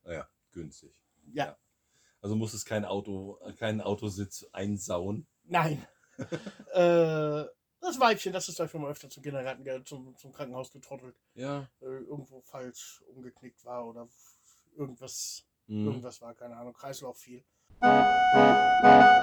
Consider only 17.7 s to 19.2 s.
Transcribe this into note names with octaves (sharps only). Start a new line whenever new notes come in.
C#3 G#3 B3 F#5
C#3 G#3 B3
C#3 G#3 B3 F#5
F#5